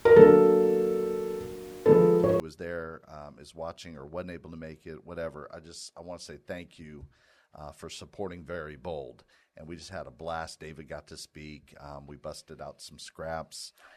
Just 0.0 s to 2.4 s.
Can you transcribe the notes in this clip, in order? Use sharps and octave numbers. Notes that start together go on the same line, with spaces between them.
A#4
F#3 A#3 D4 A4
F3 G#3 B3 A4
C#5